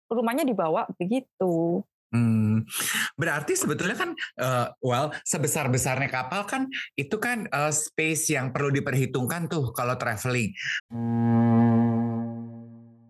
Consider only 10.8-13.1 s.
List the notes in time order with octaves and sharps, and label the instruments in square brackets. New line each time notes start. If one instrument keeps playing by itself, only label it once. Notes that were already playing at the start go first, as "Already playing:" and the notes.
[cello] A#2